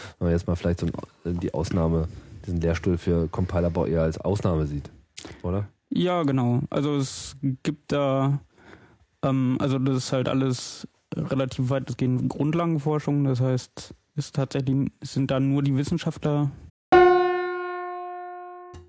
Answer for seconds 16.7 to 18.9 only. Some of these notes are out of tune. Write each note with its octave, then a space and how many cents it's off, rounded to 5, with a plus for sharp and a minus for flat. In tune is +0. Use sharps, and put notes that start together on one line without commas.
F4 +40 F#5 -10